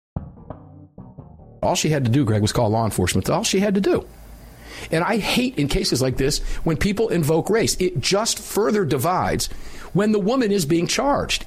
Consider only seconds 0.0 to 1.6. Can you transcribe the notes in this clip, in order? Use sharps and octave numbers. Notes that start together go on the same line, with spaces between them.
D#2 C#3
D1 E3 A#3
F#2 D3 C4 D4
D1 B2 F#3
G1 D2 A#2 F3
D1 F3 F#3